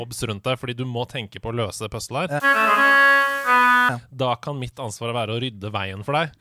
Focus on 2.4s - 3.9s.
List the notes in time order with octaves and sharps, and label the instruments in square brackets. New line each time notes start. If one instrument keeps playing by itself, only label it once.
[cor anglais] C#4
A3
G#3
C#4
B3